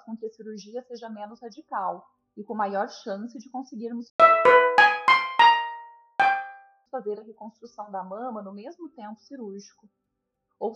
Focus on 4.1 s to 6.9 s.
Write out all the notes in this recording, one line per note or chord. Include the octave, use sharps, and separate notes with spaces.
E5
B4
G#5
C6
A#5
G5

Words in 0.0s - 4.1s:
com que a cirurgia seja menos radical e com maior chance de conseguirmos